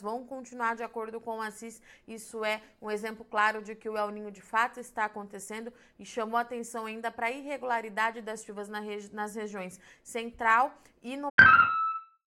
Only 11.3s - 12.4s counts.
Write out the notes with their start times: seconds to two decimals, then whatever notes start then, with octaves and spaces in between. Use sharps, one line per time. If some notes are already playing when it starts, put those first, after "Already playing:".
11.39 G6
11.46 E6
11.53 F6
11.60 E6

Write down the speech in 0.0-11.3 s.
vão continuar de acordo com o Assis. Isso é um exemplo claro de que o El Ninho de fato está acontecendo e chamou atenção ainda para a irregularidade das chuvas na regi nas regiões central e no